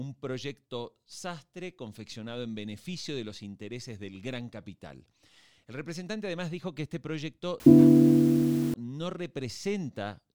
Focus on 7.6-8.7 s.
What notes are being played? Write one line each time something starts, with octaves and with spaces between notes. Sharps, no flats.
D3 B3 E4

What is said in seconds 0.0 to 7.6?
un proyecto sastre confeccionado en beneficio de los intereses del gran capital. El representante además dijo que este proyecto